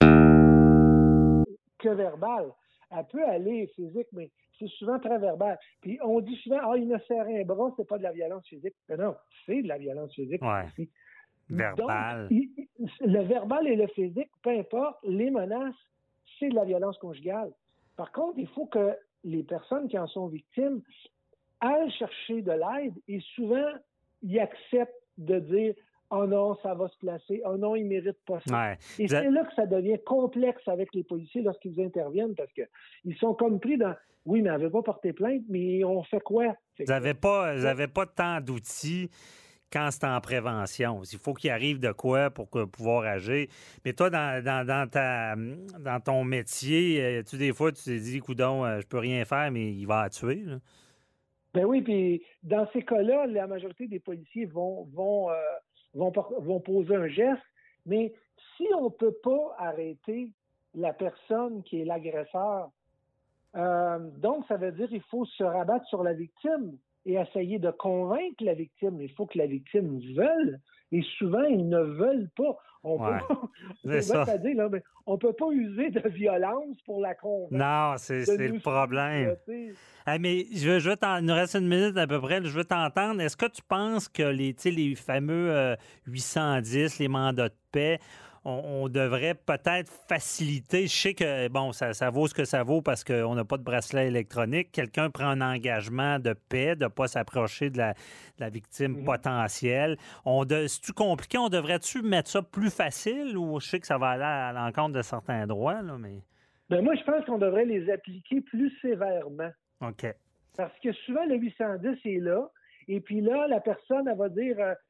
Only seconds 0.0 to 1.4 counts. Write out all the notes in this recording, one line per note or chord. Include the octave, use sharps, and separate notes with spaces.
D#2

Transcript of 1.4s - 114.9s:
que verbale. Elle peut aller physique, mais c'est souvent très verbal. Puis on dit souvent, ah, il me serre un bras, c'est pas de la violence physique. Mais non, c'est de la violence physique ouais. Verbal. le verbal et le physique, peu importe, les menaces, c'est de la violence conjugale. Par contre, il faut que les personnes qui en sont victimes aillent chercher de l'aide et souvent, ils acceptent de dire oh non, ça va se placer, oh non, il mérite pas ça. Et c'est là que ça devient complexe avec les policiers lorsqu'ils interviennent parce que ils sont comme pris dans oui, mais on n'avait pas porté plainte, mais on fait quoi? Vous n'avez pas, vous pas tant d'outils quand c'est en prévention. Il faut qu'il arrive de quoi pour pouvoir agir. Mais toi, dans, dans, ta, dans ton métier, euh, tu des fois, tu t'es dit, coudon, euh, je peux rien faire, mais il va tuer. Ben oui, puis dans ces cas-là, la majorité des policiers vont, vont euh, vont, vont poser un geste, mais si on ne peut pas arrêter la personne qui est l'agresseur, euh, donc ça veut dire qu'il faut se rabattre sur la victime et essayer de convaincre la victime. Il faut que la victime veuille. Et souvent, ils ne veulent pas. On peut, là, mais on peut pas user de violence pour la convaincre. Non, c'est le problème. mais je veux, je veux il nous reste une minute à peu près. Je veux t'entendre. Est-ce que tu penses que les, les fameux 810, euh, les mandats de paix, on, devrait peut-être faciliter. Je sais que, bon, ça, ça vaut ce que ça vaut parce qu'on n'a pas de bracelet électronique. Quelqu'un prend un engagement de paix, de ne pas s'approcher de la, victime mhm. potentielle. On C'est-tu compliqué? On devrait-tu mettre ça plus facile ou je sais que ça va aller à l'encontre de certains droits, là, mais... Ben moi, je pense qu'on devrait les appliquer plus sévèrement. OK. Parce que souvent, le 810 est là, et puis là, la personne, elle va dire, euh,